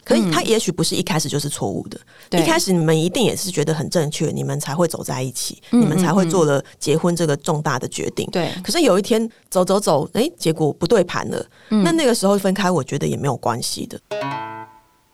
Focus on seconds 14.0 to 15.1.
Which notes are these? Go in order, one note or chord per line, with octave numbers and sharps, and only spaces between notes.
G#3
C#3
A2